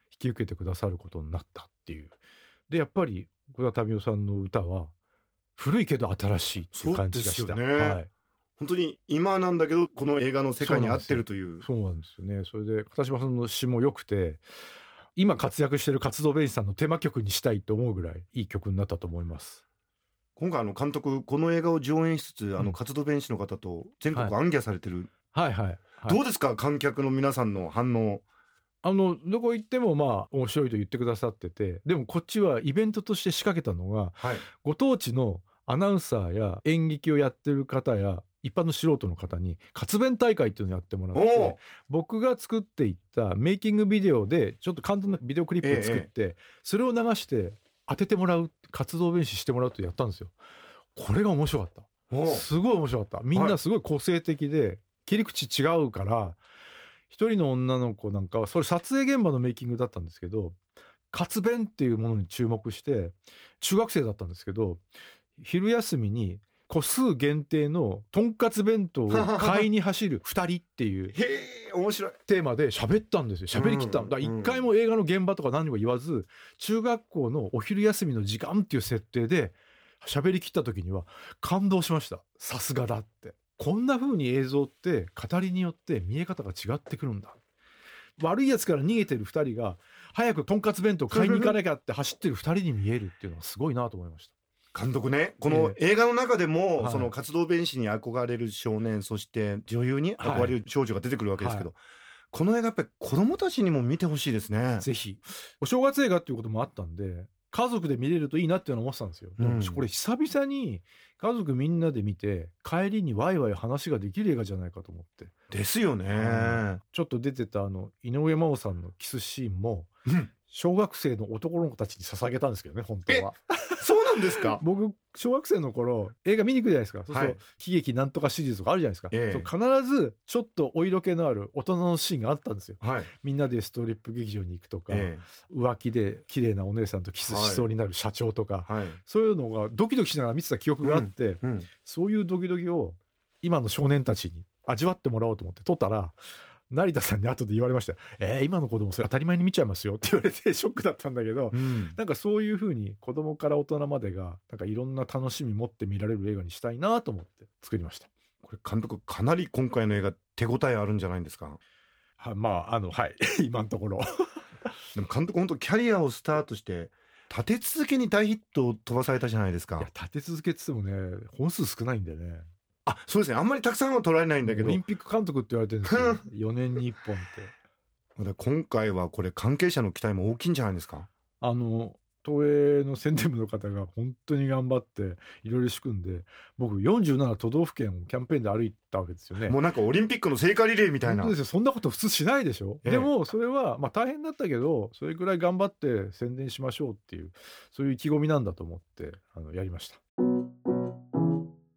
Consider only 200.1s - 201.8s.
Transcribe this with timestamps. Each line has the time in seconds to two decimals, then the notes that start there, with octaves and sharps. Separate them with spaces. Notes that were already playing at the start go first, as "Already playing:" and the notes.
200.18 B2 F#3 B3
200.65 B2 F#3 B3
201.13 E2 C#3 E3 B3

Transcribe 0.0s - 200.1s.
引き受けてくださることになったっていう。で、やっぱり奥田民生さんの歌は古いけど新しいっていう感じがした。ねはい。本当に今なんだけどこの映画の世界に合ってるというそうなんですよね。それで片島さんの詩も良くて、今活躍してる活動弁士さんのテーマ曲にしたいと思うぐらいいい曲になったと思います。今回あの監督この映画を上演しつつあうん。の活動弁士の方と全国はい。暗記されてる、はいはい。はい。どうですか？観客の皆さんの反応。あの、どこ行ってもまあ面白いと言ってくださってて、でもこっちはイベントとして仕掛けたのが、はい。ご当地のアナウンサーや演劇をやってる方や、一般の素人の方に活弁大会っていうのをやってもらっおてお、僕が作っていったメイキングビデオで、ちょっと簡単なビデオクリップを作って、それを流して当ててもらう、活動弁士してもらうってやったんですよ。これが面白かった。すごい面白かった。みんなすごい個性的で、切り口違うから、一人の女の子なんかは、それ撮影現場のメイキングだったんですけど、活弁っていうものに注目して、中学生だったんですけど、昼休みに個数限定のとんかつ弁当を買いに走る 二人っていうへえ面白いテーマで喋ったんですよ。喋りきったの。うんだ一回も映画の現場とか何も言わず、中学校のお昼休みの時間っていう設定で喋りきった時には感動しました。さすがだって。こんな風に映像って語りによって見え方が違ってくるんだ。悪い奴から逃げてる二人が早くとんかつ弁当買いに行かなきゃって走ってる二人に見えるっていうのはすごいなと思いました。監督ね、この映画の中でも、はいその活動弁士に憧れる少年、そして女優に憧れる少女が出てくるわけですけど、この映画やっぱり子供たちにも見てほしいですね。ぜひ。お正月映画っていうこともあったんで、家族で見れるといいなっていうのを思ってたんですよ。これ久々に家族みんなで見て、帰りにワイワイ話ができる映画じゃないかと思って。ですよね。うんちょっと出てたあの、井上真央さんのキスシーンも、うん小学生の男の子たちに捧げたんですけどね、本当は。そうなんですか？僕、小学生の頃、映画見に行くじゃないですか。そうすると、はい悲劇なんとかシリーズとかあるじゃないですか。ええそう必ず、ちょっとお色気のある大人のシーンがあったんですよ。はい。みんなでストリップ劇場に行くとか、え浮気で綺麗なお姉さんとキスしそうになる社長とか、えはい。そういうのがドキドキしながら見てた記憶があって、うん。そういうドキドキを今の少年たちに味わってもらおうと思って撮ったら、成田さんに後で言われました。えー、今の子供それ当たり前に見ちゃいますよって言われて ショックだったんだけど、うん。なんかそういうふうに子供から大人までが、なんかいろんな楽しみ持って見られる映画にしたいなと思って作りました。これ監督かなり今回の映画手応えあるんじゃないんですか？はまあ、あの、はい。今のところ。でも監督本当キャリアをスタートして立て続けに大ヒットを飛ばされたじゃないですか。立て続けって言ってもね、本数少ないんでね。あ、そうですね。あんまりたくさんは取られないんだけどオリ、ンピック監督って言われてるんですよ。4年に1本って。今回はこれ関係者の期待も大きいんじゃないですか？あの、東映の宣伝部の方が本当に頑張って、いろいろ仕組んで、僕47都道府県をキャンペーンで歩いたわけですよね。もうなんかオリンピックの聖火リレーみたいな。本当ですよ。そんなこと普通しないでしょ、ええでも、それは、まあ大変だったけど、それぐらい頑張って宣伝しましょうっていう、そういう意気込みなんだと思って、あの、やりました。